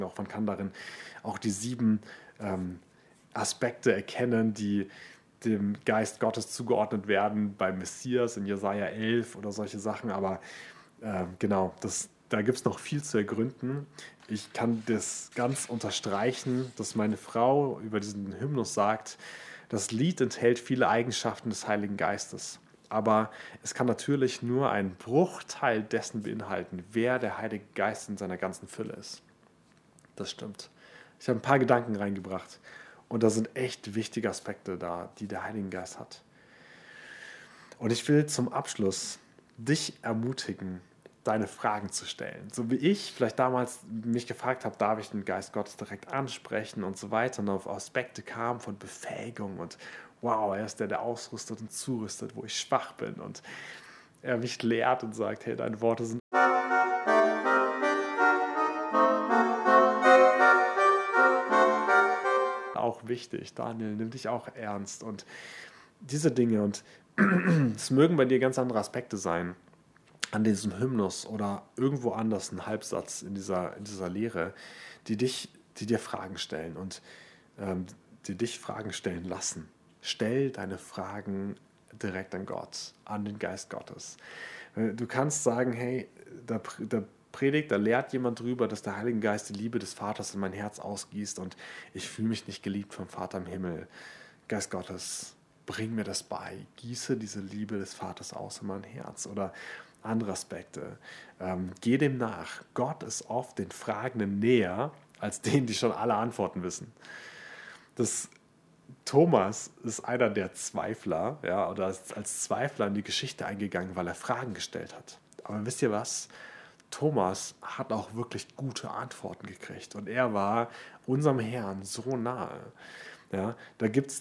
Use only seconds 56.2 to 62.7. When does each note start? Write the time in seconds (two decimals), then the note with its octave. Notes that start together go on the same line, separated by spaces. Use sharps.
56.33 C4 F#4 A#4 D5 F#5
56.70 F#4 A#4 F#5
57.06 A3 D#4 G4 D5 G5
57.44 C4 G4 A#4 D#5
57.81 D4 G4 D5 G5
58.17 D4 F#4 A#4
58.54 D#4 A4 D#5
58.92 A3 C4 D#4
59.28 A#3 F#4 A4
59.65 A3 C4 F#4
60.01 C4 F#4 C5 D#5 F#5
60.38 F#4 A#4 D5
60.76 G4 D5 G5
61.13 C4 F#4 A#4
61.49 A3 D4 F#4 C5 F#5
61.87 G4 A#4 D5 F#5
62.24 G4 C5 G5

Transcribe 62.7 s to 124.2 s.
auch wichtig. Daniel, nimm dich auch ernst und diese Dinge und es mögen bei dir ganz andere Aspekte sein an diesem Hymnus oder irgendwo anders ein Halbsatz in dieser, in dieser Lehre, die dich, die dir Fragen stellen und ähm, die dich Fragen stellen lassen. Stell deine Fragen direkt an Gott, an den Geist Gottes. Äh, du kannst sagen, hey, da, da predigt, da lehrt jemand drüber, dass der Heilige Geist die Liebe des Vaters in mein Herz ausgießt und ich fühle mich nicht geliebt vom Vater im Himmel. Geist Gottes, bring mir das bei, gieße diese Liebe des Vaters aus in mein Herz oder andere Aspekte. Ähm, geh dem nach. Gott ist oft den Fragenden näher als denen, die schon alle Antworten wissen. Das Thomas ist einer der Zweifler, ja, oder ist als Zweifler in die Geschichte eingegangen, weil er Fragen gestellt hat. Aber wisst ihr was? Thomas hat auch wirklich gute Antworten gekriegt und er war unserem Herrn so nahe. Ja, da gibt es